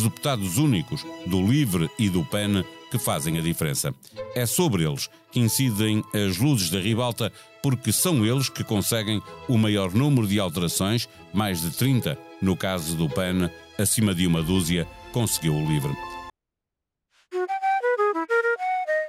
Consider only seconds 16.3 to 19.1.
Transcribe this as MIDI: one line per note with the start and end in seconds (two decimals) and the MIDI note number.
17.33 17.44 66
17.48 17.59 79
17.61 17.80 79
17.82 17.94 71
17.98 18.11 68
18.14 18.23 64
18.29 18.41 70
18.43 18.54 70
18.58 18.83 78
18.87 19.01 75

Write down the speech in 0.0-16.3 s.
deputados únicos do LIVRE e do PAN que fazem a diferença. É sobre eles que incidem as luzes da ribalta, porque são eles que conseguem o maior número de alterações, mais de 30, no caso do PAN, acima de uma dúzia, conseguiu o LIVRE.